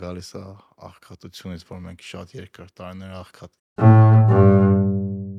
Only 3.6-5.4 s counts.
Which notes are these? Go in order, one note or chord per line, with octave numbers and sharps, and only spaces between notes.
A2
G2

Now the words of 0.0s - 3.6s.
գալիս է աղքատությունից, որ մենք շատ երկար տարիներ աղքատ